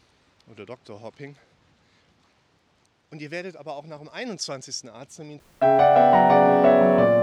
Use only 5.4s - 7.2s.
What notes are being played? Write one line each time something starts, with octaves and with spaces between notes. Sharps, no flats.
C#3 E5 G5
C#3 D5 F#5
B3 E5 G5
F#3 F#5 A#5
C#3 D5 F#5
C#3
B3 C#5 E5
F#3
A#2 D5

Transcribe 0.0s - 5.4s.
oder Doktorhopping und ihr werdet aber auch nach dem 21. Arzttermin